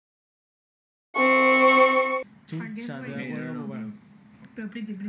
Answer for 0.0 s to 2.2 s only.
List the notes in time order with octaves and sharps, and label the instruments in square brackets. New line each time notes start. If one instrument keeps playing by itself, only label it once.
[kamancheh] C4 C#6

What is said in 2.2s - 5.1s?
Chucha, bueno. pero- pretty, pretty.